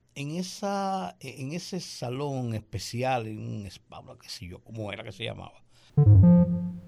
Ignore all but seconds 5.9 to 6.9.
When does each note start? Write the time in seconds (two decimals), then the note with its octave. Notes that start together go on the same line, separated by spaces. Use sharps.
5.97 D3
6.06 G#2
6.14 F#2
6.23 F3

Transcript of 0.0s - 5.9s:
en esa en ese salón especial en un spa, qué sé yo, cómo era que se llamaba